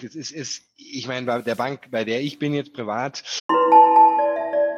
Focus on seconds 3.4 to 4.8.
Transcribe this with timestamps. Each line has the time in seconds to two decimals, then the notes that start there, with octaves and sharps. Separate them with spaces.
3.49 E4 B4 C6
3.72 A5
3.96 A5
4.19 D5
4.36 E5
4.53 D5